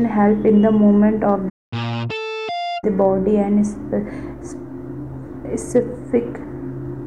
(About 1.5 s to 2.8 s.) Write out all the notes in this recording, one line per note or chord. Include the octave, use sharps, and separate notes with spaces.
A#2
A4
F5